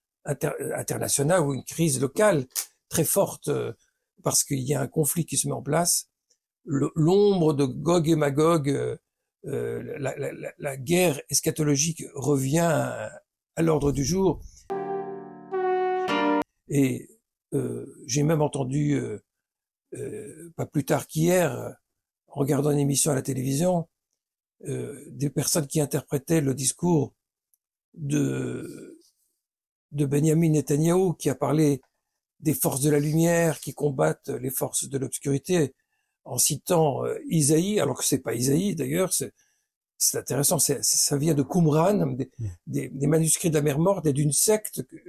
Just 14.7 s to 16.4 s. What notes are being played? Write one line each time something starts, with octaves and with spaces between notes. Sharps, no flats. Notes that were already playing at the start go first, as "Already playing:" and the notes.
Already playing: D3 F#3 A#3 G4
F#4
G3 A#3 D4 A#4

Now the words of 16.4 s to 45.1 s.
Et j'ai même entendu, pas plus tard qu'hier, en regardant une émission à la télévision, euh, des personnes qui interprétaient le discours de, de Benjamin Netanyahu, qui a parlé des forces de la lumière qui combattent les forces de l'obscurité, en citant euh, Isaïe, alors que c'est pas Isaïe d'ailleurs, c'est c'est intéressant, ça vient de Qumran, des, des, manuscrits de la mer morte et d'une secte